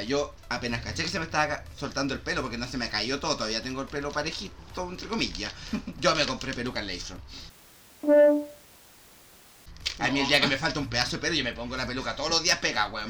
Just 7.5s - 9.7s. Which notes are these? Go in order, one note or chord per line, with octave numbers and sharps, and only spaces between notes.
D4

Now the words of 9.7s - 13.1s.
A mí el día que me falta un pedazo de pelo yo me pongo la peluca todos los días pegada, weón.